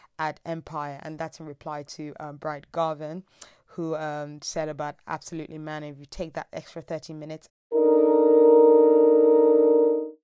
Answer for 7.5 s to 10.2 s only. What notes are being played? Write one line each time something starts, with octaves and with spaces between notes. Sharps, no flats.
D4 D#4 A4 A#4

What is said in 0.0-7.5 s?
at Empire, and that's in reply to um, Bryant Garvin, who um, said about absolutely, man, if you take that extra 30 minutes